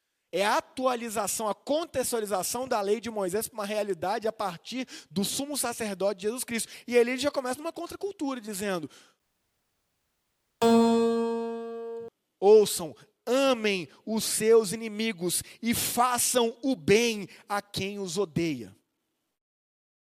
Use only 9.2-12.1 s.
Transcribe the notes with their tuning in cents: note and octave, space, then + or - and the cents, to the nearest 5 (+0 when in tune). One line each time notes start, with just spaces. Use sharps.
A#3 -20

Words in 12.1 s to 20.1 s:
ouçam, amem os seus inimigos e façam o bem a quem os odeia.